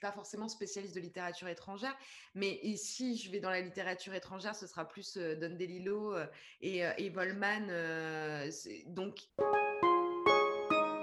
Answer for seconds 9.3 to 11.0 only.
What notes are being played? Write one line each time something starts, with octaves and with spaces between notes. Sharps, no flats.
G#4 C#5
G#5
F4 C6
G#4 C#5 C#6
D#4 D#6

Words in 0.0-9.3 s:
pas forcément spécialiste de littérature étrangère, mais si je vais dans la littérature étrangère, ce sera plus Don DeLillo et, et Volman, donc